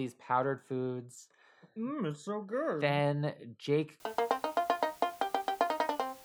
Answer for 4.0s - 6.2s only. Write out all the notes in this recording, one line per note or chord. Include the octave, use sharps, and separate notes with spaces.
A3
A#3
C4
D#4
F4
F4
D#4
F4
G4
G4
G4
F4
D#4
D#4
D4
C4